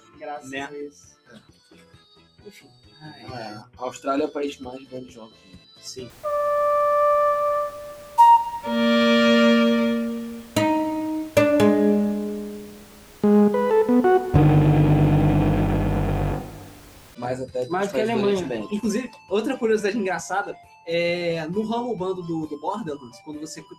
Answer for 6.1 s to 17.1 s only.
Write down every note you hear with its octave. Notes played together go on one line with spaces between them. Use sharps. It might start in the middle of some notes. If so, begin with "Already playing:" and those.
D5
A#5
A#3 A#4 D5
D#4
D4
G#3
G#3
B4
A4
B3
F#4
G1 D3 D#3